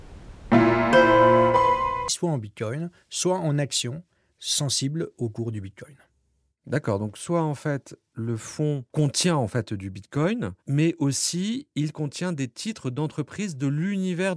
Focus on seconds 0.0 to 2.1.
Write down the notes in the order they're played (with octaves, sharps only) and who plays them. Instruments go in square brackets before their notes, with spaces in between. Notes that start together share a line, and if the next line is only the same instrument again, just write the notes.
[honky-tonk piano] A#2 E4 F4
[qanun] C5 [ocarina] B5
[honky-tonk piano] B4 C6 [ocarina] B5